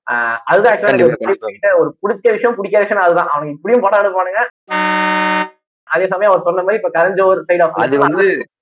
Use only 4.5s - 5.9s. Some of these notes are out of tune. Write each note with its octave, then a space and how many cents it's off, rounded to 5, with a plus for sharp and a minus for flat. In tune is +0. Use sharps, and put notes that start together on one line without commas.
F#3 +30 D#4 -25